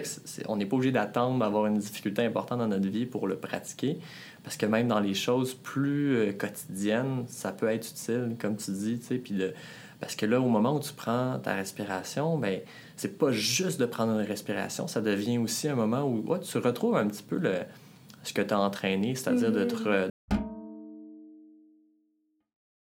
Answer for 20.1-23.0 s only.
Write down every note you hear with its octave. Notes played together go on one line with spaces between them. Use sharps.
A3 D#4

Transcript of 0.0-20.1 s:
disais qu'on n'est pas obligé d'attendre d'avoir une difficulté importante dans notre vie pour le pratiquer, parce que même dans les choses plus euh, quotidiennes, ça peut être utile, comme tu dis, puis Parce que là, au moment où tu prends ta respiration, ben c'est pas juste de prendre une respiration, ça devient aussi un moment où tu retrouves un petit peu le, ce que tu as entraîné, c'est-à-dire de, te, mm-hmm.